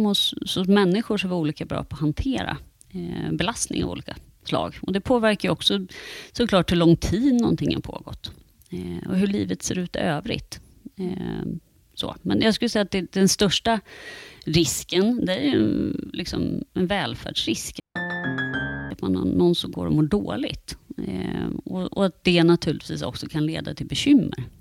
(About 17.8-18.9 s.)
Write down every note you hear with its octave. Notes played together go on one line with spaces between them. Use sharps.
F3 A6
A6
C3 G#6
G#6
C#2 G6